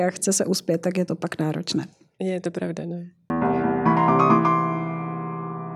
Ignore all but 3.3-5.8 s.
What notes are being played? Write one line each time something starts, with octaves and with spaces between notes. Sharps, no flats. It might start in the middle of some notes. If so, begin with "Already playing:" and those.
Already playing: E2
C2
C2
E3 B5 C#6
A#5 C6
C3 C6 D6
C#6 D#6
E3 C6 D6
C6 D6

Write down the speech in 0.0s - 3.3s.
a chce se uspět, tak je to pak náročné. Je to pravda, ne?